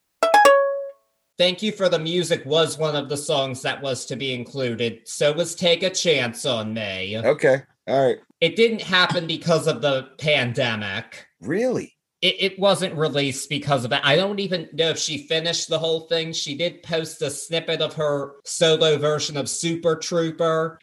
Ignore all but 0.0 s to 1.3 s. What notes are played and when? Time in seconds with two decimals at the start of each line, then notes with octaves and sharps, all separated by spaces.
0.23 E5
0.34 G#5
0.45 C#5